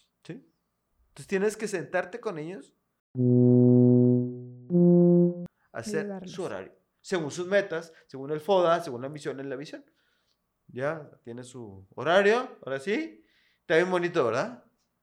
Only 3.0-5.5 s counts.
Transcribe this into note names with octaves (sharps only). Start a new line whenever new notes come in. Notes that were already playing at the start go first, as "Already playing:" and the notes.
B2
F3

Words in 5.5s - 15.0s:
a hacer su horario, según sus metas, según el FODA, según la misión en la visión. Ya tiene su horario, ahora sí. Está bien bonito, ¿verdad?